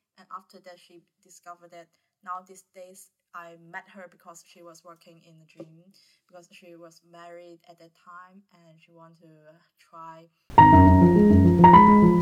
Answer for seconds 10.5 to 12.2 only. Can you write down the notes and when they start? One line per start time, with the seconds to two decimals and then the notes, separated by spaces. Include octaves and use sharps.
10.58 G#1 A#5
10.72 F#2
10.87 F#2
11.01 F3
11.15 G#3
11.30 F#2
11.44 F3
11.59 F3 A#5
11.73 G#3 B5
11.88 G#3
12.02 F3